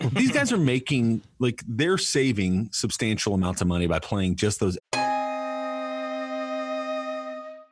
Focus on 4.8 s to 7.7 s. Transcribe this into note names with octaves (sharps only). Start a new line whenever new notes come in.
C4 D#5 G#5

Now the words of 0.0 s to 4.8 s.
these guys are making like they're saving substantial amounts of money by playing just those